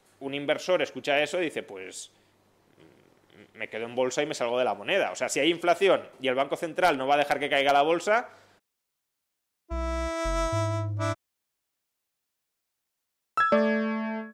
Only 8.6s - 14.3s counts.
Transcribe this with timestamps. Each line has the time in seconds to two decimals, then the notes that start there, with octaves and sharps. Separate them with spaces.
9.71 B1 E4
10.25 F#1
10.52 G#2
10.99 D4 E4
13.37 E6 G#6
13.52 A3 D5